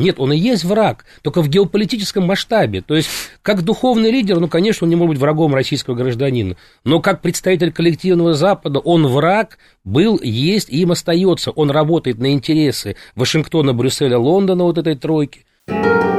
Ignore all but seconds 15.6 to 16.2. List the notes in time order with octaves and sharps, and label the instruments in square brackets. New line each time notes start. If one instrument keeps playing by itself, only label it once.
[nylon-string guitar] F#3 A3 C#4
A#4
G4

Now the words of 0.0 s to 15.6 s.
Нет, он и есть враг, только в геополитическом масштабе. То есть, как духовный лидер, ну, конечно, он не может быть врагом российского гражданина. Но как представитель коллективного Запада, он враг был, есть и им остается. Он работает на интересы Вашингтона, Брюсселя, Лондона, вот этой тройки